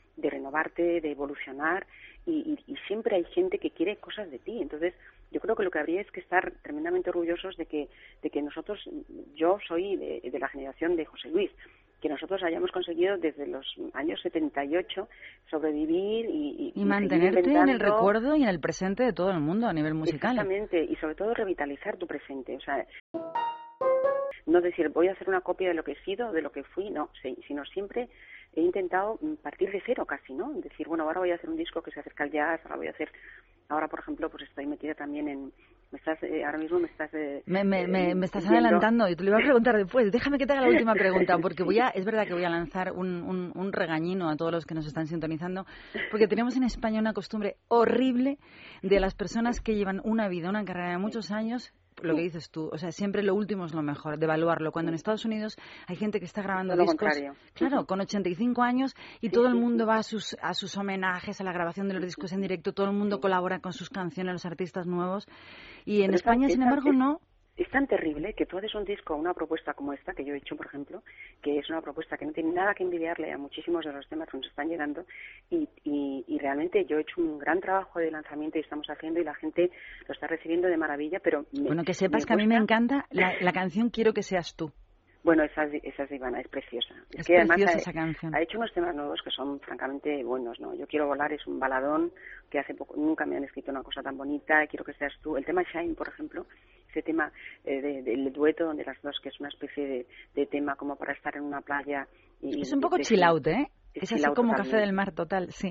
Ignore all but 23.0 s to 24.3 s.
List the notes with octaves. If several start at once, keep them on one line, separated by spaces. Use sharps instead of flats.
E4
A#5
C5
C#5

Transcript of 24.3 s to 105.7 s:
no decir voy a hacer una copia de lo que he sido, de lo que fui, no, sino siempre he intentado partir de cero casi, ¿no? Decir, bueno, ahora voy a hacer un disco que se acerca al jazz, ahora voy a hacer, ahora por ejemplo, pues estoy metida también en, me estás, eh, ahora mismo me estás... Eh, me, me, me, eh, me estás adelantando y te lo iba a preguntar después. Déjame que te haga la última pregunta, porque voy a, es verdad que voy a lanzar un, un, un regañino a todos los que nos están sintonizando, porque tenemos en España una costumbre horrible de las personas que llevan una vida, una carrera de muchos años, lo que dices tú, o sea, siempre lo último es lo mejor, de evaluarlo. Cuando en Estados Unidos hay gente que está grabando lo discos, contrario. claro, con 85 años y todo el mundo va a sus, a sus homenajes, a la grabación de los discos en directo, todo el mundo colabora con sus canciones, los artistas nuevos. Y en Pero España, sin embargo, no. Es tan terrible que tú haces un disco, una propuesta como esta que yo he hecho, por ejemplo, que es una propuesta que no tiene nada que envidiarle a muchísimos de los temas que nos están llegando y, y, y realmente yo he hecho un gran trabajo de lanzamiento y estamos haciendo y la gente lo está recibiendo de maravilla, pero... me- Bueno, que sepas que a mí me encanta la, la canción Quiero que seas tú. Bueno, esa, es- esa es Ivana, es preciosa. Es que además preciosa ha, esa canción. ha hecho unos temas nuevos que son francamente buenos, ¿no? Yo quiero volar es un baladón que hace poco nunca me han escrito una cosa tan bonita. Quiero que seas tú. El tema Shine, por ejemplo, ese tema eh, de- del dueto donde las dos que es una especie de, de tema como para estar en una playa. Y, Es un poco de- chill out, ¿eh? Es así como totalmente. café del mar total, sí.